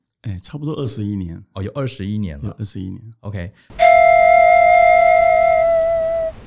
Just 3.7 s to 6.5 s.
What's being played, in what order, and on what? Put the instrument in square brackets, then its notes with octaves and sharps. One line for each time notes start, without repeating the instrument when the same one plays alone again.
[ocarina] E5 [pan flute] F5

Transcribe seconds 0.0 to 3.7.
哎，差不多二十一年。哦，有二十一年了，二十一年。OK，